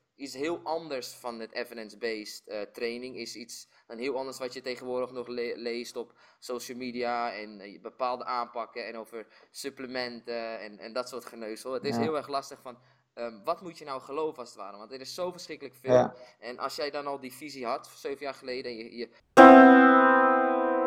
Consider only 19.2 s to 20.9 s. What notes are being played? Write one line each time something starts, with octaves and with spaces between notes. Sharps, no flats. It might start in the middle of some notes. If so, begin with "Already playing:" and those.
B3 C4 E4